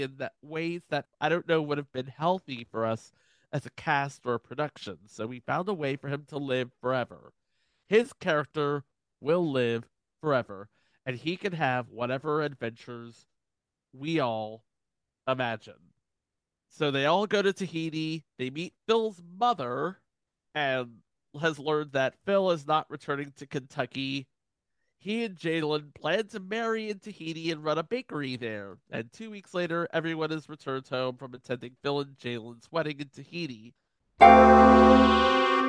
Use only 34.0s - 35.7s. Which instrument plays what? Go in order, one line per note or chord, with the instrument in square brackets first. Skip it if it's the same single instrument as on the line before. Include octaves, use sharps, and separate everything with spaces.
[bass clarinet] D2 [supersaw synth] C4 [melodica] F#4 G4 B4 [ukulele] A4 F5 G5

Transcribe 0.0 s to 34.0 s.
in that ways that I don't know would have been healthy for us as a cast or a production. So we found a way for him to live forever. His character will live forever, and he can have whatever adventures we all imagine. So they all go to Tahiti. They meet Phil's mother, and has learned that Phil is not returning to Kentucky. He and Jalen plan to marry in Tahiti and run a bakery there. And two weeks later, everyone is returned home from attending Phil and Jalen's wedding in Tahiti